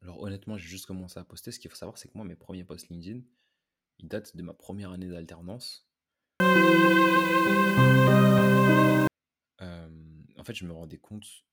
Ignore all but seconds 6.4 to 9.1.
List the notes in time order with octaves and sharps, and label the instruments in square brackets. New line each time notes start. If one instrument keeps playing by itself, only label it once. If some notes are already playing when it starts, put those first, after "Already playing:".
Already playing: [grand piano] F#3 [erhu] C5
[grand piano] E3
E3
E3
G3
[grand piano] C3 [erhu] C5
[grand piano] G3 [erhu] D#5
[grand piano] C3 [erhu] C5
[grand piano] D#4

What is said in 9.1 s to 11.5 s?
En fait, je me rendais compte